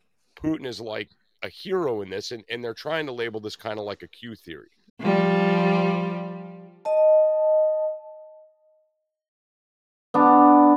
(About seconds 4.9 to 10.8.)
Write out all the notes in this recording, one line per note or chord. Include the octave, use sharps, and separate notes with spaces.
F3 G3
D#5 A5
B3 D4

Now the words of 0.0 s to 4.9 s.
Putin as like a hero in this, and, and they're trying to label this kind of like a Q theory,